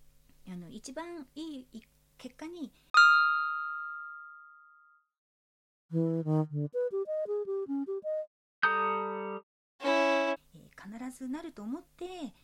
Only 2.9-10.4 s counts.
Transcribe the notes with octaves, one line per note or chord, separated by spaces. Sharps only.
D#6 F6
E3
D#3
D3
B4
G4
D#5
G#4
G4
C#4
G4
D#5
G3 A4 A#5 D#6 G6
C#4 E4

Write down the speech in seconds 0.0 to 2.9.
あの一番いい結果に、